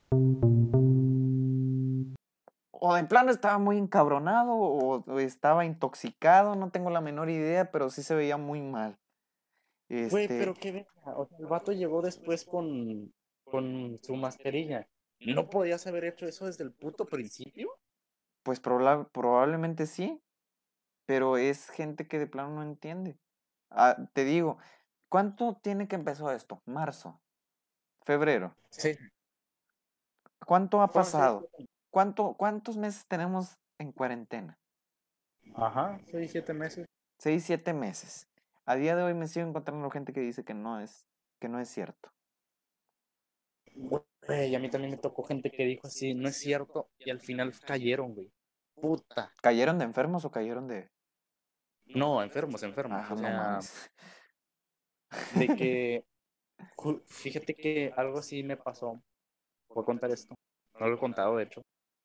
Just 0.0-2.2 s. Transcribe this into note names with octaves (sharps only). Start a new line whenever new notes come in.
C3
A#2
C3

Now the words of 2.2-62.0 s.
o en plano estaba muy encabronado o, o estaba intoxicado, no tengo la menor idea, pero sí se veía muy mal. Güey, Este, pero qué verga. O sea, el vato llegó después con, con su mascarilla. ¿No podías haber hecho eso desde el puto principio? Pues proba- probablemente sí, pero es gente que de plano no entiende. Ah, te digo, ¿cuánto tiene que empezó esto? Marzo, febrero. Sí. ¿Cuánto ha pasado? ¿Cuánto, ¿Cuántos meses tenemos en cuarentena? Ajá, seis, siete meses. Seis, siete meses. A día de hoy me sigo encontrando gente que dice que no es, que no es cierto. Güey, a mí también me tocó gente que dijo así, no es cierto, y al final cayeron, güey. Puta. ¿Cayeron de enfermos o cayeron de...? No, enfermos, enfermos. Ah, o no sea, mames. de que, fíjate que algo así me pasó. Voy a contar esto. No lo he contado, de hecho.